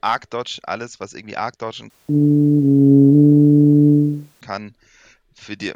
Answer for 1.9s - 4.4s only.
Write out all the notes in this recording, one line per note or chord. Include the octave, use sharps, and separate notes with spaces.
D3
C#3
D3